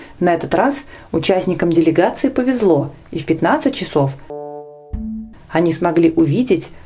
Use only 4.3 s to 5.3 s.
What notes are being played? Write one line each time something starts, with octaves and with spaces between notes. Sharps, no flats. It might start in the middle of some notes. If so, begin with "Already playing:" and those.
Already playing: D3
A3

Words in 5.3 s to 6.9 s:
они смогли увидеть